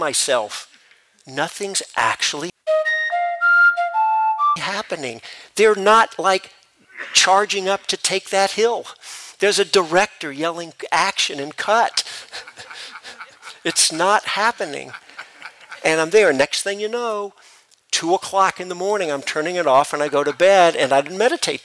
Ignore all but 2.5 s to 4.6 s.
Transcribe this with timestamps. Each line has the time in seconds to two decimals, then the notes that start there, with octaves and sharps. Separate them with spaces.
2.67 D#5
2.85 A#6
3.11 F5
3.41 F6
3.77 F5
3.94 A5
4.38 D6